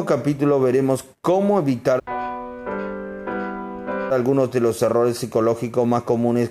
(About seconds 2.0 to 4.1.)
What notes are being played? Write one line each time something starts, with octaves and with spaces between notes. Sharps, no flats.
B3 F#4 B4 D5
G3 D4 A4 C5
G3 B3 E4 B4
G3 C4 G4 B4 D5